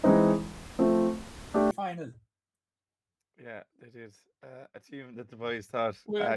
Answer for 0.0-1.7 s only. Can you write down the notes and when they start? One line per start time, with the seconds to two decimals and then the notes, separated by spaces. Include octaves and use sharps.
0.03 E3 G#3 C4 D#4
0.79 F3 A3 C4
1.54 A3 D4 G4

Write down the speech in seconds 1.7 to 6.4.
final. yeah, they did. Uh, a team that the boys thought Well, uh,